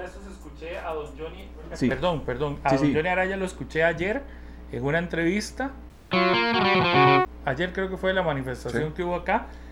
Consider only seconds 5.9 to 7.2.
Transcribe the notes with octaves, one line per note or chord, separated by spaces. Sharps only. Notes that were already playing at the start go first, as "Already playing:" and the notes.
F#3 F4
A#3
A#3 F#4
G#3
G3
F#3
E3
F3
C#3 F#4
C#3